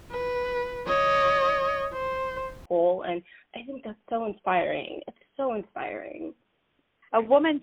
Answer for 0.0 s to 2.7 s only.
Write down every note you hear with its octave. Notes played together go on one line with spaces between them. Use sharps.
B4
C#5 D#5
C5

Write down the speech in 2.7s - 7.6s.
goal. And I think that's so inspiring. It's so inspiring. A woman